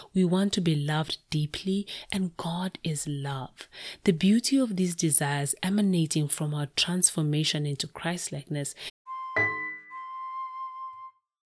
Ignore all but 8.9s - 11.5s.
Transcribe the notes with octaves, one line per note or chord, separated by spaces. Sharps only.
C6
B6
C6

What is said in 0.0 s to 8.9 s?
We want to be loved deeply, and God is love. The beauty of these desires emanating from our transformation into Christlikeness